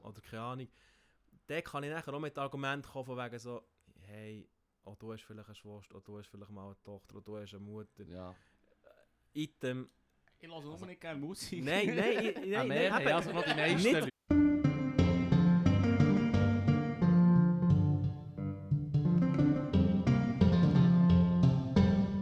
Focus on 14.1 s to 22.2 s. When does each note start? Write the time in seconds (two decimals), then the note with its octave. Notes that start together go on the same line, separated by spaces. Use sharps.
14.30 F2 D4
14.64 D3 C4
14.98 F2 C4
15.32 D3 F3
15.65 G2 C4
15.83 A#3
16.00 D3 A#3
16.09 G3
16.16 A#3
16.33 G2 A#3
16.67 D3 A#3
17.02 G2 F3
17.35 D3
17.62 F3
17.69 G2 D3
18.03 D3
18.38 G2
18.71 D3
18.94 D3
19.05 G2 F3
19.22 C4
19.39 D3 D4
19.56 C4
19.73 F2 G3
20.07 C3 A#3
20.41 F2 G3
20.52 F3
20.63 D3
20.74 C3 F3
21.09 F2
21.43 C3
21.76 F2 G3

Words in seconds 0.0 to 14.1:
oder keine Ahnung. Dann kann ich nachher auch mit Argumenten kommen von wegen so, hey, auch du hast vielleicht eine Schwester, auch du hast vielleicht mal eine Tochter, auch du hast eine Mutter. Ja. Item. Ich lasse nur nicht gerne Musik. Nein, nein, ich- nein, Ja, nein, also die meisten nicht, Leute.